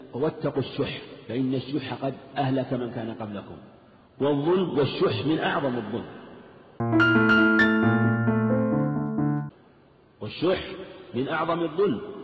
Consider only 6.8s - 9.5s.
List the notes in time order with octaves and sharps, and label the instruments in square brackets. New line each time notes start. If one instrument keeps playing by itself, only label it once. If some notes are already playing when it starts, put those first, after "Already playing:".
Already playing: [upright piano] A#2
E4
F6
A3
F6
E4
A3 A6
A#2
A#2
A3
C4
D3
A3
D3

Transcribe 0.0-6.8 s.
واتقوا الشح فإن الشح قد أهلك من كان قبلكم. والظلم والشح من أعظم الظلم.